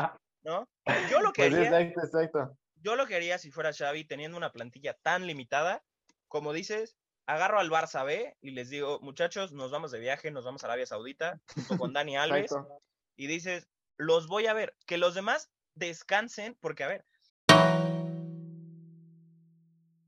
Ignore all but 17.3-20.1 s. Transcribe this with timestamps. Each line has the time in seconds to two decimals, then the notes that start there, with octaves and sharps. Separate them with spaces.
17.49 E3 F#3 G5 A#5